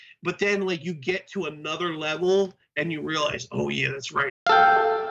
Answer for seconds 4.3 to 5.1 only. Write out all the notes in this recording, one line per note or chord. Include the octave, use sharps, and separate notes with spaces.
A4 F5 G5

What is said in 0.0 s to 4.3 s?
but then like you get to another level and you realize, oh yeah, that's right,